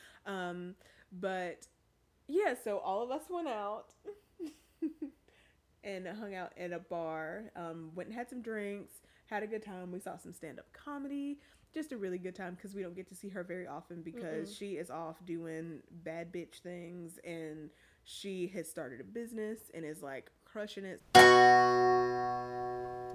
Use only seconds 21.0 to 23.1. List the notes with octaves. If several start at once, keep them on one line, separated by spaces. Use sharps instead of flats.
B2 F#4 C#6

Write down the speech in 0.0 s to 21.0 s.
Um, but yeah, so all of us went out. and hung out at a bar. Um, went and had some drinks, had a good time. We saw some stand up comedy. Just a really good time because we don't get to see her very often because Mm-mm. she is off doing bad bitch things and she has started a business and is like crushing it.